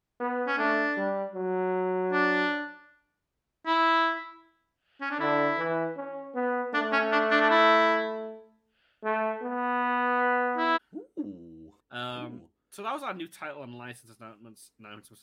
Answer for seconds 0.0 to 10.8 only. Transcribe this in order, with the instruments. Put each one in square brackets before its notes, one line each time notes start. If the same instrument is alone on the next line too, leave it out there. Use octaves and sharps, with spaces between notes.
[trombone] B3
[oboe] C#4
[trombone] A3 [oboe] D4
[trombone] G3
F#3
[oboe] D4
E4
C#4
D4
[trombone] D3 [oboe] E4
[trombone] E3
C#4
B3
[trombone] A3 [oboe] D4
[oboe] C#4
D4
D4
D4
E4
[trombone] A3
B3
[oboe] E4